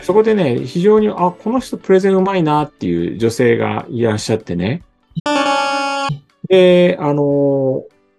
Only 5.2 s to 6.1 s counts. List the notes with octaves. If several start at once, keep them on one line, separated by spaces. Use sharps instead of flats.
D4
C#4
C#4